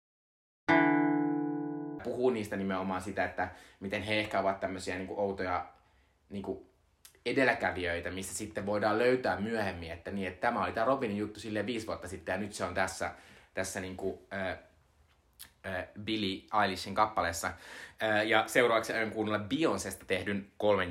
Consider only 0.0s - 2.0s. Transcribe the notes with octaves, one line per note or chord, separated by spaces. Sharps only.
D3 E3